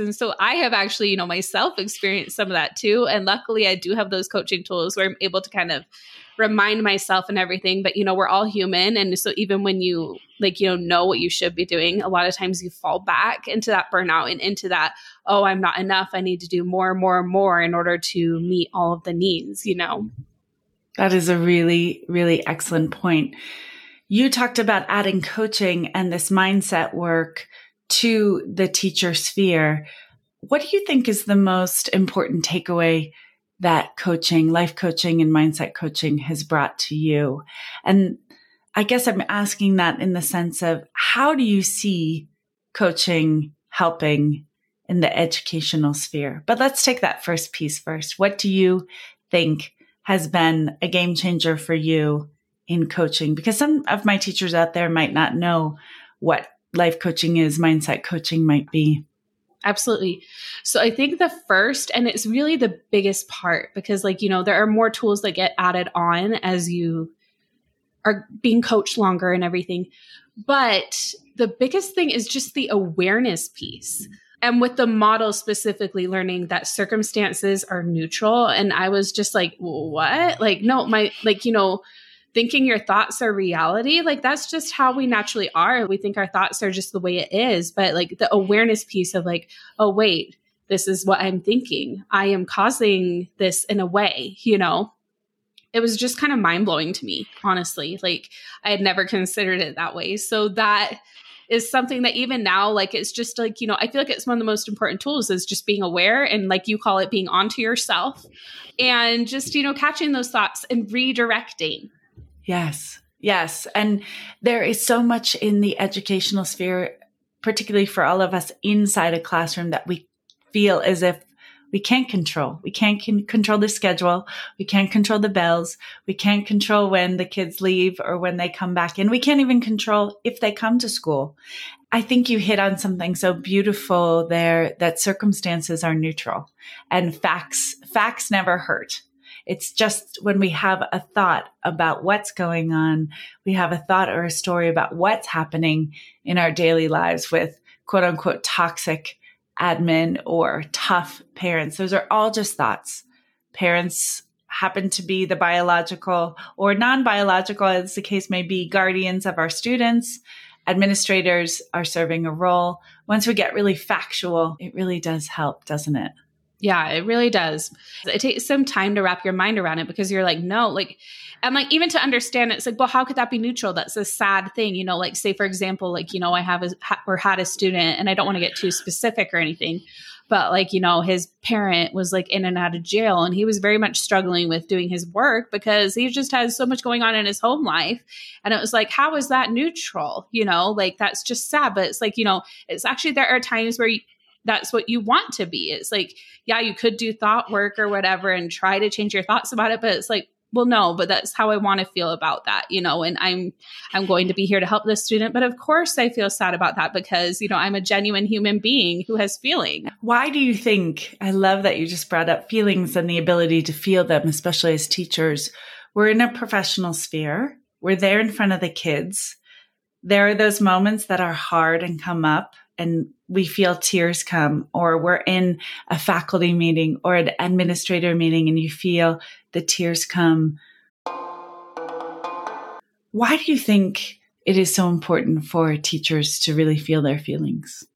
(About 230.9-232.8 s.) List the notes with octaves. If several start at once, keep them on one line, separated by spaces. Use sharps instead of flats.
F3
E3
E3
E3
F3
A3